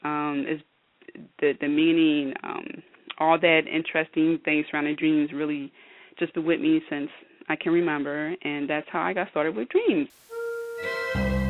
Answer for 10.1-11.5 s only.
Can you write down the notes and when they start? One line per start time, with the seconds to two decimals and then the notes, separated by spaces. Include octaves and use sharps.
10.31 A#4
10.78 C5 E5
11.15 C2